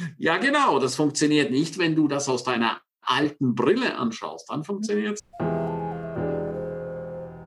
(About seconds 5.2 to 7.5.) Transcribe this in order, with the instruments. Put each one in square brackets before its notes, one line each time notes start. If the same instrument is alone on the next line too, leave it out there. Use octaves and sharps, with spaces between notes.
[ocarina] F5
[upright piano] E2 C3 F3 G#3 [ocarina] E5
[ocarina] A5
G#5
F5
E5
[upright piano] E1 E2 C3 G#3 D4 [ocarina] D5
[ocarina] C5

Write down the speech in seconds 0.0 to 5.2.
Ja, genau, das funktioniert nicht, wenn du das aus deiner alten Brille anschaust, dann funktioniert